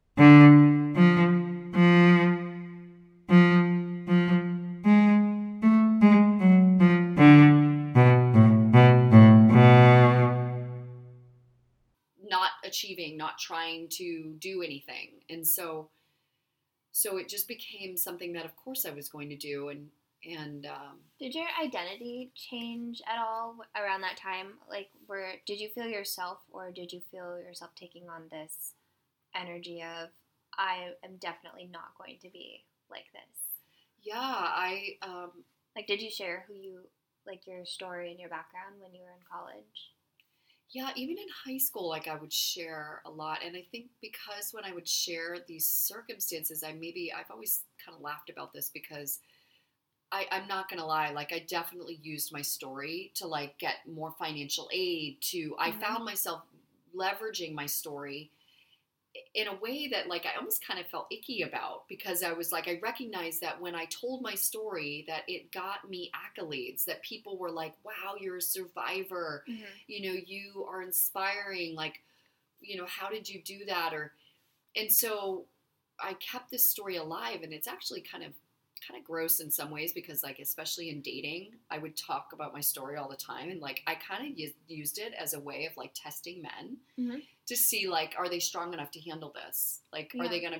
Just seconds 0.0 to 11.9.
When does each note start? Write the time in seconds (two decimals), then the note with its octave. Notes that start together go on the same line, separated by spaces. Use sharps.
0.19 D3
0.96 F3
1.75 F3
3.30 F3
4.08 F3
4.85 G#3
5.62 A3
6.01 G#3
6.40 F#3
6.80 F3
7.18 D3
7.96 B2
8.34 A2
8.74 B2
9.12 A2
9.51 B2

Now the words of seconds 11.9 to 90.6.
not achieving, not trying to do anything. And so so it just became something that of course I was going to do and and um, Did your identity change at all around that time? Like, where did you feel yourself, or did you feel yourself taking on this energy of, I am definitely not going to be like this? yeah, I um, Like, did you share who you, like, your story and your background when you were in college? Yeah, even in high school, like I would share a lot. And I think because when I would share these circumstances, I maybe, I've always kind of laughed about this because I, I'm not going to lie, like I definitely used my story to like get more financial aid to, I Mhm. found myself leveraging my story in a way that like I almost kind of felt icky about because I was like I recognized that when I told my story that it got me accolades that people were like wow you're a survivor. You know you are inspiring like you know how did you do that? or and so i kept this story alive and it's actually kind of kind of gross in some ways because like especially in dating i would talk about my story all the time and like i kind of used it as a way of like testing men Mhm. to see like are they strong enough to handle this like are they going to